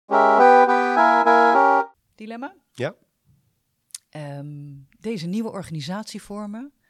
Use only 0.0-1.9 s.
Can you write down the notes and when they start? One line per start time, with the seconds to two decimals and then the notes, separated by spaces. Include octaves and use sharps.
0.10 G#3 C#4 G4 A#4 E5
0.38 B3 G4 B4 G5
0.67 B3 G4 B4 G5
0.96 A#3 E4 A#4 E5 G#5
1.25 A#3 E4 A#4 E5 G#5
1.53 C#4 G4 A#4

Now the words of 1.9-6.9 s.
dilemma. Ja. Ehm, deze nieuwe organisatievormen